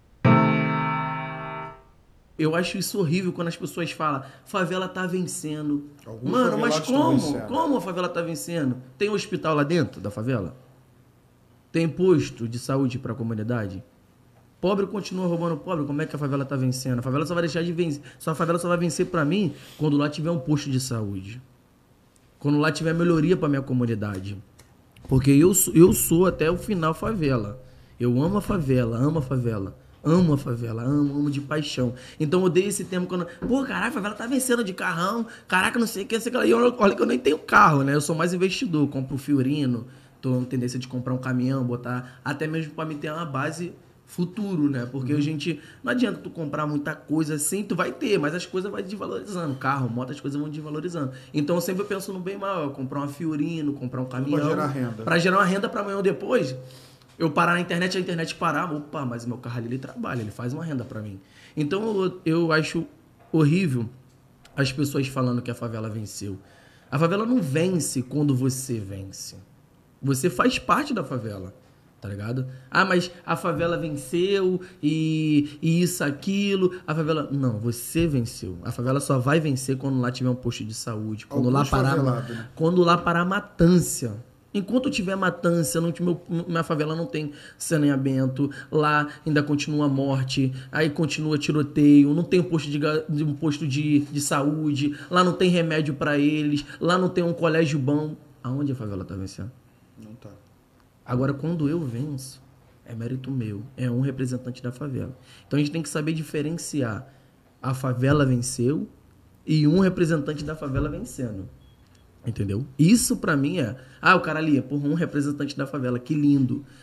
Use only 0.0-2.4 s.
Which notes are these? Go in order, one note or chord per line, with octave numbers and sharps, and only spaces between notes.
C3 D#3 A3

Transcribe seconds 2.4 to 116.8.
Eu acho isso horrível quando as pessoas falam, favela tá vencendo. Alguns Mano, mas como? Como a favela tá vencendo? Tem hospital lá dentro da favela? Tem posto de saúde pra comunidade? Pobre continua roubando pobre, como é que a favela tá vencendo? A favela só vai deixar de vencer. Só a favela só vai vencer pra mim quando lá tiver um posto de saúde. Quando lá tiver melhoria pra minha comunidade. Porque eu, sou- eu sou até o final favela. Eu amo a favela, amo a favela. Amo a favela, amo, amo de paixão. Então eu odeio esse termo quando. Pô, caraca, a favela tá vencendo de carrão. Caraca, não sei o que, sei o que. E olha que eu nem tenho carro, né? Eu sou mais investidor. Compro Fiorino, tô com tendência de comprar um caminhão, botar. Até mesmo pra me ter uma base futuro, né? Porque a gente. Não adianta tu comprar muita coisa assim, tu vai ter, mas as coisas vão desvalorizando. Carro, moto, as coisas vão desvalorizando. Então eu sempre penso no bem maior, comprar uma Fiorino, comprar um caminhão. gerar renda. Pra gerar uma renda pra amanhã ou depois. Eu parar na internet, a internet parar, opa, mas meu carro ali ele trabalha, ele faz uma renda pra mim. Então eu, eu acho horrível as pessoas falando que a favela venceu. A favela não vence quando você vence. Você faz parte da favela, tá ligado? Ah, mas a favela venceu e, e isso, aquilo. A favela. Não, você venceu. A favela só vai vencer quando lá tiver um posto de saúde. Quando lá parar. né? Quando lá parar matância. Enquanto tiver matância, não, meu, minha favela não tem saneamento, lá ainda continua a morte, aí continua tiroteio, não tem um posto de, um posto de, de saúde, lá não tem remédio pra eles, lá não tem um colégio bom. Aonde a favela tá vencendo? Não tá. Agora, quando eu venço, é mérito meu, é um representante da favela. Então a gente tem que saber diferenciar a favela venceu e um representante da favela vencendo. Entendeu? Isso pra mim é. Ah, o cara ali é por um representante da favela, que lindo.